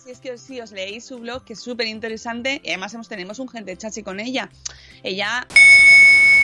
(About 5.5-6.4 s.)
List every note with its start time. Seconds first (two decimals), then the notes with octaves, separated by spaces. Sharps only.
5.56 C#7